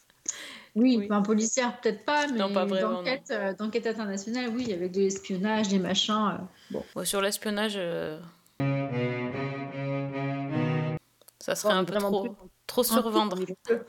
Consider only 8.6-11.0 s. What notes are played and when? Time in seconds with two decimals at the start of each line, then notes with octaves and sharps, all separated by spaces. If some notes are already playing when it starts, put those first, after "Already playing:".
Already playing: C#3
8.90 B2
9.31 C#3
9.70 C#3
10.11 C#3
10.50 B2 D#3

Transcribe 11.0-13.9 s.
ça serait Bon, un peu vraiment trop, plus- trop survendre.